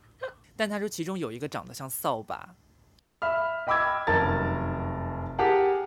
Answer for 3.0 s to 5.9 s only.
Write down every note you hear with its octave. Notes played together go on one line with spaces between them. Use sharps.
E5 B5 F6
D#5 G5 B5 D6 E6 G#6
F1 F#2 D#3 A#4 A5 A6
G4 G#4 A#4 F#5 A5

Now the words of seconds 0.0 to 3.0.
但他说其中有一个长得像扫把，